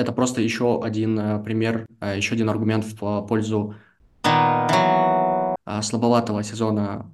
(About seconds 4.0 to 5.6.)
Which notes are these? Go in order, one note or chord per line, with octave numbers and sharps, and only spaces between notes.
A#2 D#3 A#3 B3
E3 F#3